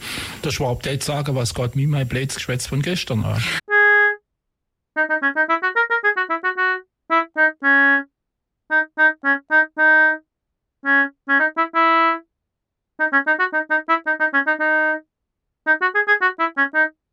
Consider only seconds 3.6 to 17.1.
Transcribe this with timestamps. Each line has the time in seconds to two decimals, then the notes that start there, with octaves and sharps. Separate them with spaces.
3.71 G#4
4.97 D#4
5.10 D#4
5.22 C#4
5.36 D#4
5.49 E4
5.63 F#4
5.76 A#4
5.90 A#4
6.04 G#4
6.17 F#4
6.29 E4
6.44 F#4
6.57 F#4
7.11 E4
7.37 D#4
7.63 C#4
8.71 D#4
8.98 D#4
9.24 C#4
9.51 D#4
9.78 D#4
10.85 C#4
11.29 C#4
11.40 D#4
11.57 E4
11.75 E4
13.00 D#4
13.12 C#4
13.27 D#4
13.39 F#4
13.53 D#4
13.70 D#4
13.89 E4
14.06 D#4
14.20 D#4
14.33 C#4
14.47 D#4
14.60 D#4
15.67 D#4
15.81 F#4
15.95 G#4
16.08 G#4
16.22 F#4
16.39 E4
16.57 C#4
16.74 D#4